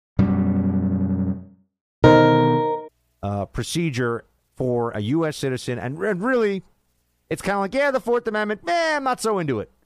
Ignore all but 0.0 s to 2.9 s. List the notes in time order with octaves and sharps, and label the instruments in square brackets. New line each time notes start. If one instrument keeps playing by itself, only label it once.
[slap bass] F#2 B2 G3
[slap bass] B2 D3 D#3 [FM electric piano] D#4 C5 [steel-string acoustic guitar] A#4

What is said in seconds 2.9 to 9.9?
uh, procedure for a U.S. citizen. And, and really, it's kind of like, yeah, the Fourth Amendment, eh, I'm not so into it.